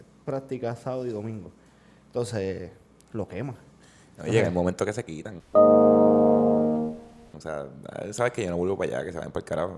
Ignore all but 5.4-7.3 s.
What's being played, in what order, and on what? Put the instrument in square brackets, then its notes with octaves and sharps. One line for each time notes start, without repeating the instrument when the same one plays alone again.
[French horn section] D#2 D#3 A#3 [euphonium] G#2 [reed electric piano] D#5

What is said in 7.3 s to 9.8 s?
O sea, sabes que yo no vuelvo para allá, que se vayan para el carajo.